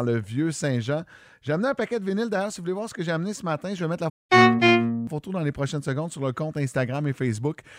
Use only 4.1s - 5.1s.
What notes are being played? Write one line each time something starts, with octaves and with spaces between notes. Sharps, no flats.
A#2 F#4
A#2 F4